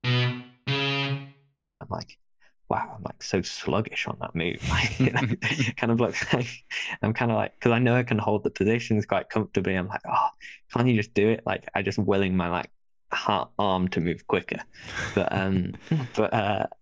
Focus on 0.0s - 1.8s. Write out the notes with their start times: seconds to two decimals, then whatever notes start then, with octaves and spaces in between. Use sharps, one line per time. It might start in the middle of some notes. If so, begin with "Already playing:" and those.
0.04 B2
0.67 C#3